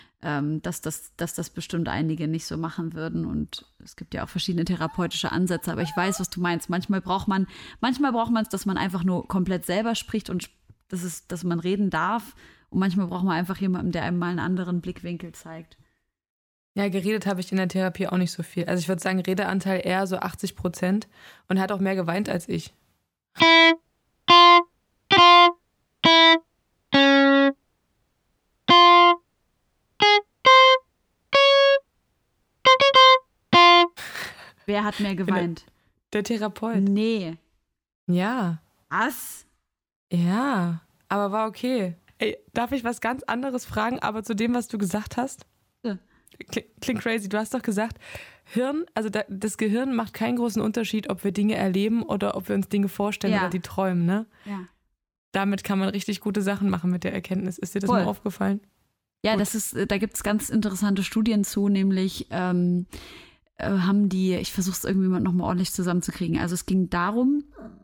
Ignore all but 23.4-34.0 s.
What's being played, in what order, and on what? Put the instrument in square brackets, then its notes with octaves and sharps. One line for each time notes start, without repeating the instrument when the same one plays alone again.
[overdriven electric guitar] E4
F4
G4
F4
E4
C#4
F4
G#4
C5
C#5
C5
C#5
C5
F4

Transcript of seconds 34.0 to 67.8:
Wer hat mehr geweint? Der, der Therapeut. Nee. Ja. Was? Ja, aber war okay. Ey, darf ich was ganz anderes fragen, aber zu dem, was du gesagt hast? Ja. Klingt crazy. Du hast doch gesagt, Hirn, also das Gehirn macht keinen großen Unterschied, ob wir Dinge erleben oder ob wir uns Dinge vorstellen ja. oder die träumen, ne? Ja. Damit kann man richtig gute Sachen machen mit der Erkenntnis. Ist dir das Voll. mal aufgefallen? Ja, Gut. das ist, da gibt es ganz interessante Studien zu, nämlich ähm, äh, haben die, ich versuche es irgendwie mal nochmal ordentlich zusammenzukriegen. Also es ging darum,